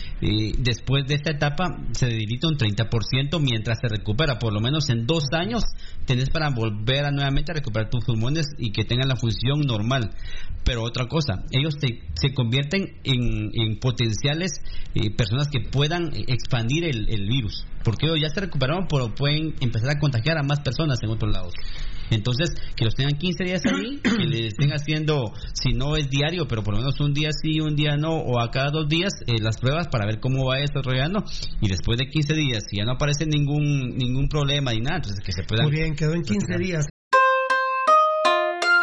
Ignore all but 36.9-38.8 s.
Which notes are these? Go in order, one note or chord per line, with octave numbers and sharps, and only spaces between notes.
C5
C5
D#5
F4
F5